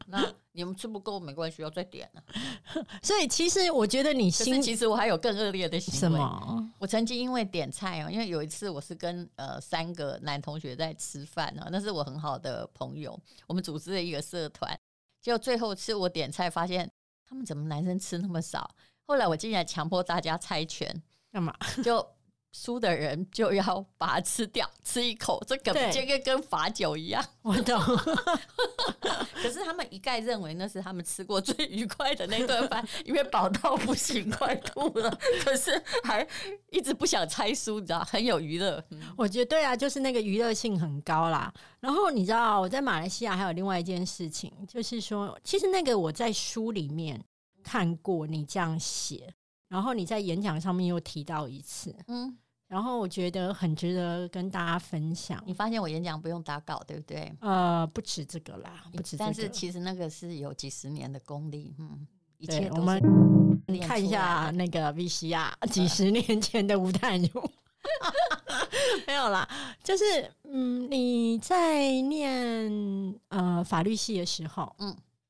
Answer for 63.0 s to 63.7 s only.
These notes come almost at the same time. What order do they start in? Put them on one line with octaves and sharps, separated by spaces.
A#2 D#4 G3 F3 D3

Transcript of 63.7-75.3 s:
我们看一下那个 VCR，几十年前的吴淡如，没有啦，就是嗯，你在念呃法律系的时候，嗯，